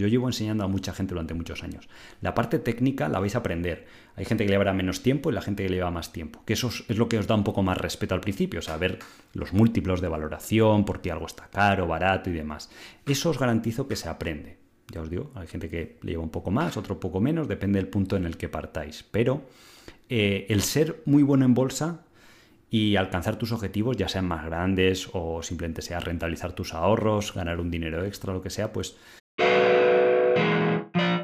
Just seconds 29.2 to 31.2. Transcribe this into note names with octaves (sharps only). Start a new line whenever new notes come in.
F#4 G4 A4 B4 D#5 F5
E3 G#3 A#3
F3 D5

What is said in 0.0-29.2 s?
Yo llevo enseñando a mucha gente durante muchos años. La parte técnica la vais a aprender. Hay gente que le llevará menos tiempo y la gente que le lleva más tiempo, que eso es lo que os da un poco más respeto al principio, saber los múltiplos de valoración, por qué algo está caro, barato y demás. Eso os garantizo que se aprende. Ya os digo, hay gente que le lleva un poco más, otro poco menos, depende del punto en el que partáis. Pero eh, el ser muy bueno en bolsa y alcanzar tus objetivos, ya sean más grandes o simplemente sea rentabilizar tus ahorros, ganar un dinero extra, lo que sea, pues